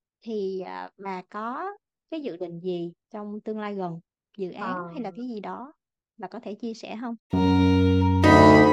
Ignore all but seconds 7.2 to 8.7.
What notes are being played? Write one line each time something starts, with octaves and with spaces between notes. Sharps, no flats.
F#2 A#4
D2 D#4 B5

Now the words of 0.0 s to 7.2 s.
Thì à, bà có cái dự định gì trong tương lai gần? Dự Ờ, án hay là cái gì đó bà có thể chia sẻ không?